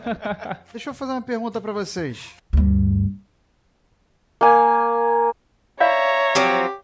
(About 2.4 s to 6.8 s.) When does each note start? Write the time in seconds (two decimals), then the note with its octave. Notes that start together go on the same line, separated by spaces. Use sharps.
2.53 D2 G2
4.41 A#3 G#5
5.81 C#5 D5 E5 F5 A#5
6.35 F3 F#3 C4 G4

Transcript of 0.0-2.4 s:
Deixa eu fazer uma pergunta pra vocês.